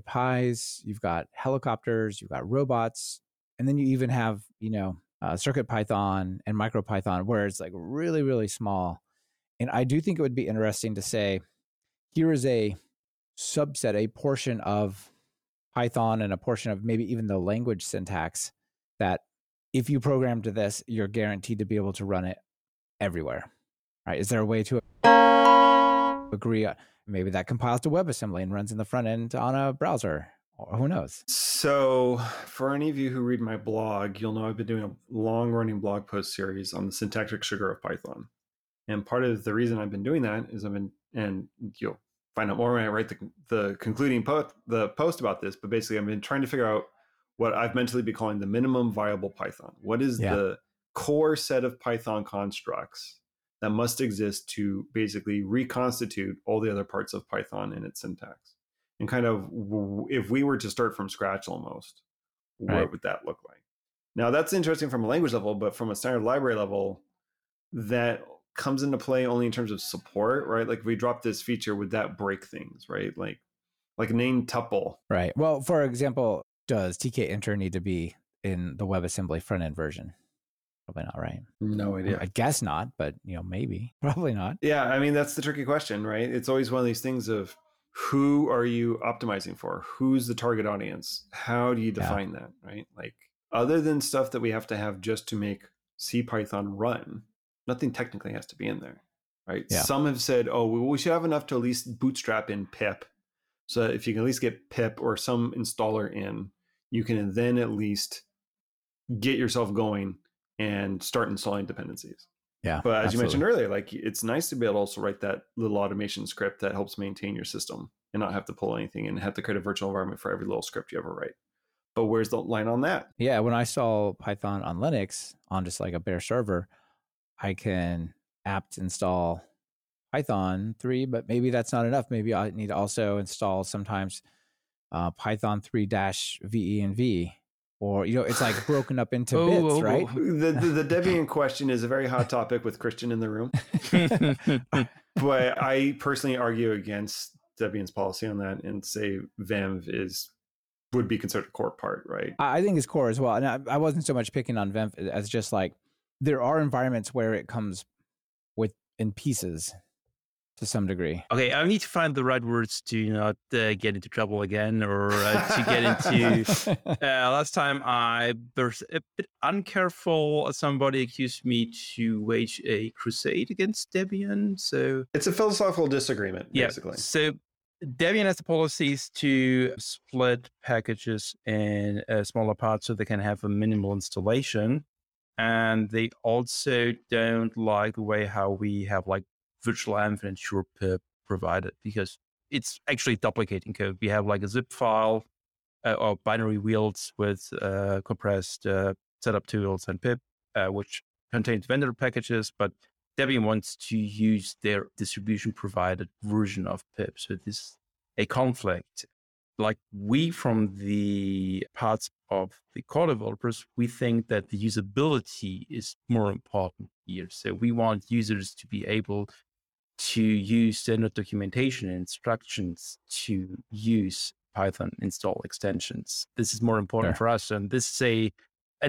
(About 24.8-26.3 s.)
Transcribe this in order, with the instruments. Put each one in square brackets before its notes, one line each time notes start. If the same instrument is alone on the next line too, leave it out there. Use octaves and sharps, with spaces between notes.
[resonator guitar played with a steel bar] A#3 [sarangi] C#4
[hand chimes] B5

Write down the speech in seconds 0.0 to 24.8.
Pis, you've got helicopters, you've got robots, and then you even have, you know, uh, Circuit Python and MicroPython, where it's like really, really small. And I do think it would be interesting to say here is a subset, a portion of Python and a portion of maybe even the language syntax that if you program to this, you're guaranteed to be able to run it everywhere. Right? Is there a way to